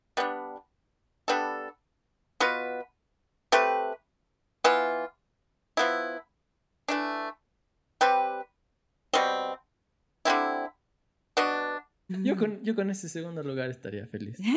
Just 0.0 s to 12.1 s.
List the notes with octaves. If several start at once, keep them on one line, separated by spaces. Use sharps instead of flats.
G3 B3 D4
G3 B3 D4 A4
B2 B3 F4 B4
A3 C4 G4 B4
E3 B3 F4
F3 B3 E4
E3 A3 D4
G3 C4 G4 B4
B2 G3 C4
D3 G3 C4 E4
B2 B3 D4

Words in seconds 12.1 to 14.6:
Yo con, yo con ese segundo lugar estaría feliz.